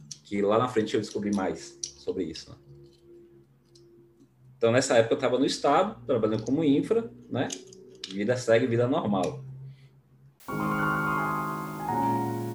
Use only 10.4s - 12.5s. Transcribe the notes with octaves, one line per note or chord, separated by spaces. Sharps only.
D#3 G#3 C4 C#6 F6
C6 D#6
C#6 F6
F#6
C#6 F6
C#6 F6
C6 D#6
G#5 C6
G#5
A#2 G#3 C#4 F4 F#5 A#5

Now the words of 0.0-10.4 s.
que lá na frente eu descobri mais sobre isso. Né? Então, nessa época eu estava no estado, trabalhando como infra, né? Vida segue, vida normal.